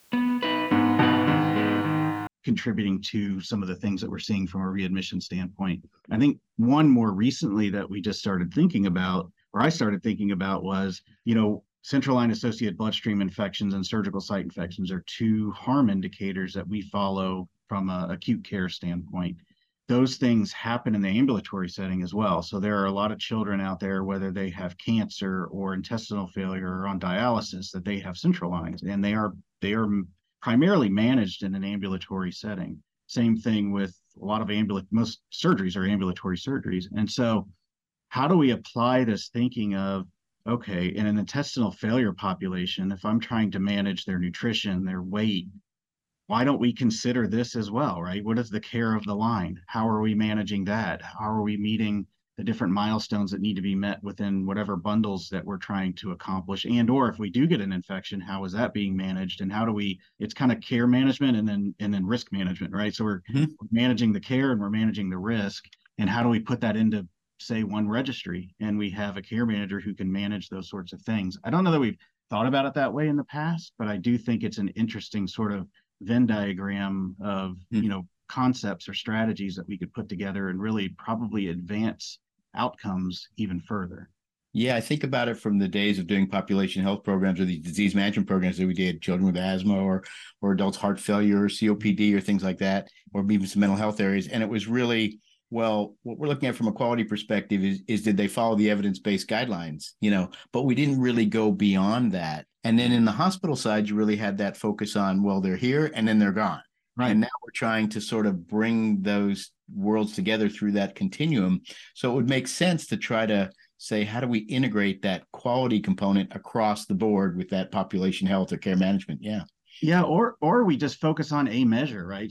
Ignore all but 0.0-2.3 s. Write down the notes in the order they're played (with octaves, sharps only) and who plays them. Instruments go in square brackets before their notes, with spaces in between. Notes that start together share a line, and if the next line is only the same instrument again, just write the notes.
[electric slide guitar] B3
D#4 B4
[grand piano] G#2 [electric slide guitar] B3
[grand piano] B2 [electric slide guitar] D#4
[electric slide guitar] B4
[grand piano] G#2 [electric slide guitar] D#3
[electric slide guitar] G#3 B3 D#4
D#3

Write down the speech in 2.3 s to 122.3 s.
contributing to some of the things that we're seeing from a readmission standpoint? I think one more recently that we just started thinking about, or I started thinking about, was, you know, central line associated bloodstream infections and surgical site infections are two harm indicators that we follow from an acute care standpoint those things happen in the ambulatory setting as well. So there are a lot of children out there, whether they have cancer or intestinal failure or on dialysis, that they have central lines, and they are they are primarily managed in an ambulatory setting. Same thing with a lot of ambulatory most surgeries are ambulatory surgeries, and so how do we apply this thinking of okay in an intestinal failure population if i'm trying to manage their nutrition their weight why don't we consider this as well, right? What is the care of the line? How are we managing that? How are we meeting the different milestones that need to be met within whatever bundles that we're trying to accomplish and or if we do get an infection how is that being managed and how do we it's kind of care management and then and then risk management right so we're mm-hmm. managing the care and we're managing the risk and how do we put that into say one registry and we have a care manager who can manage those sorts of things i don't know that we've thought about it that way in the past but i do think it's an interesting sort of Venn diagram of mm. you know concepts or strategies that we could put together and really probably advance outcomes even further. Yeah, I think about it from the days of doing population health programs or these disease management programs that we did, children with asthma or or adults heart failure or COPD or things like that, or even some mental health areas. And it was really well, what we're looking at from a quality perspective is, is did they follow the evidence-based guidelines, you know, but we didn't really go beyond that. And then in the hospital side, you really had that focus on, well, they're here and then they're gone. Right. And now we're trying to sort of bring those worlds together through that continuum. So it would make sense to try to say, how do we integrate that quality component across the board with that population health or care management? Yeah. Yeah, or or we just focus on a measure, right?